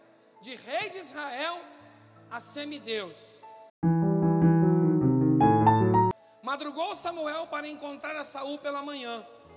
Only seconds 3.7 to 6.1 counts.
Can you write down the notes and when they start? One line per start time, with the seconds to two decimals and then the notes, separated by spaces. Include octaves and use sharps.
3.83 E3
4.02 G3
4.22 E3
4.42 E3
4.62 F#3
4.82 D#3
5.01 C3
5.21 D#3
5.41 A2 G#5
5.60 A2
5.67 A5
5.80 F#3
5.94 A#5